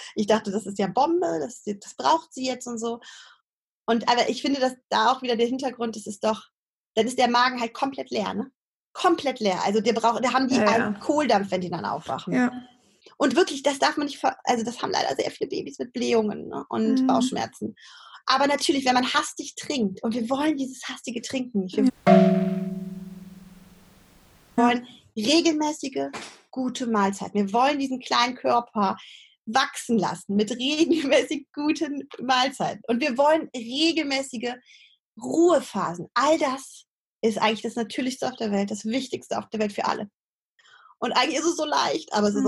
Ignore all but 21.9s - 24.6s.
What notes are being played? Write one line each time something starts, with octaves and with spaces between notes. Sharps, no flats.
F3 G3 F#4 D5 E5 F5